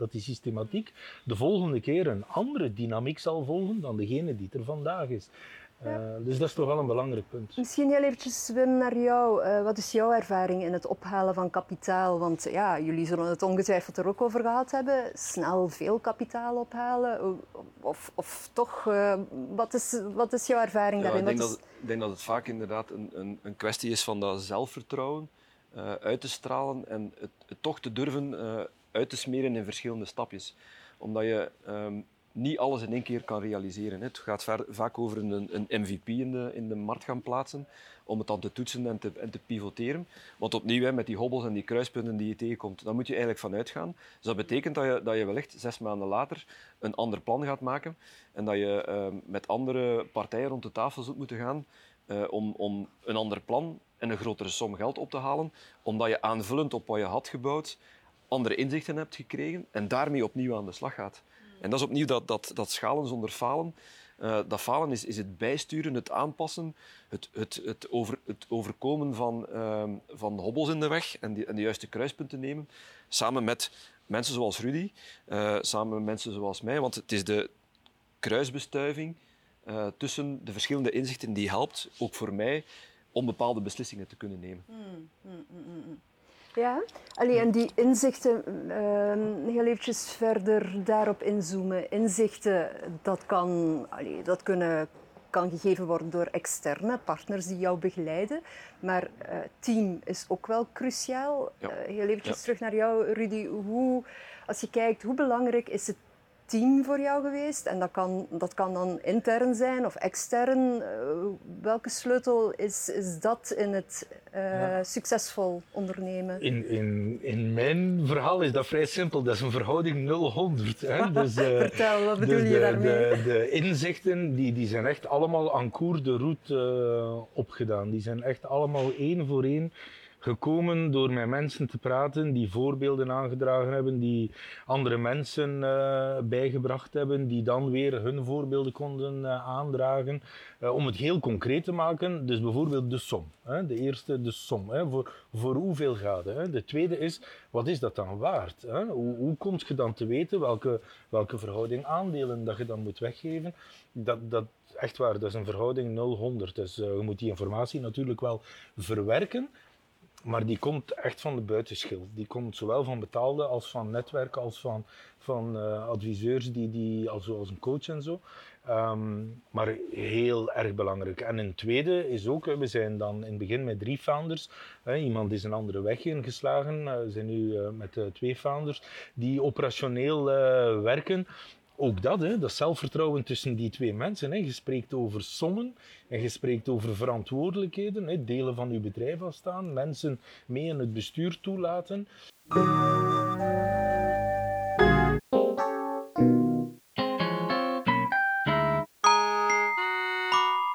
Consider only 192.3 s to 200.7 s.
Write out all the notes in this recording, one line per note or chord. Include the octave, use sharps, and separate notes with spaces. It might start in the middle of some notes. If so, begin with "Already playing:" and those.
A#2 D#3 F#3 D6 D#6
G#1 D5 G5
A#1 D3 G3 F4 F#4 G#4 F5 G#6
G3 G#3 A#3 C4
C#4 G4 A4 C#5
B2 D#3 F4
G#3 C4
E3 F3 G#3 C#5
C4 F4 C#5
B1 A#3 C#4 B5
G5
D2 G#3 D#4 E4
G#3 A#5 D#6
C7
F#4
B5 D6